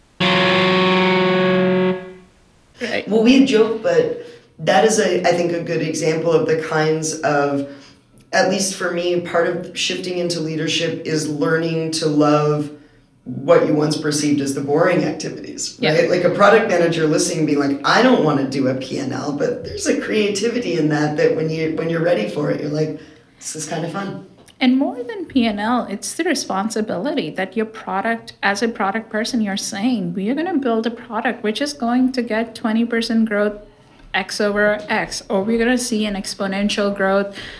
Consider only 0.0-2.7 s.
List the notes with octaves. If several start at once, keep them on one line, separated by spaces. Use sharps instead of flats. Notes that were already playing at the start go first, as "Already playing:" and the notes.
F#3 F4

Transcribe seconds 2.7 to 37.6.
Right. Well, we joke, but that is, a, I think, a good example of the kinds of, at least for me, part of shifting into leadership is learning to love what you once perceived as the boring activities, right? Like a product manager listening, being like, I don't want to do a PNL, but there's a creativity in that that when you when you're ready for it, you're like, this is kind of fun. And more than PNL, it's the responsibility that your product, as a product person, you're saying, we are going to build a product which is going to get 20% growth X over X, or we're going to see an exponential growth